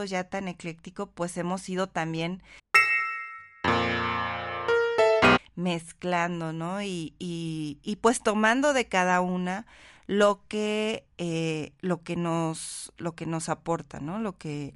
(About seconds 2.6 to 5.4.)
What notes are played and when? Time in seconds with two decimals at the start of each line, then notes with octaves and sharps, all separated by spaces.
2.74 E6 A#6 C7 C#7 E7
3.64 F2 A#2
4.68 A#4
4.98 A4 E5
5.22 B1 G#2 B3 G4 F6 D#7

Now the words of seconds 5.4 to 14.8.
mezclando no y, y, y pues tomando de cada una lo que eh, lo que nos lo que nos aporta no lo que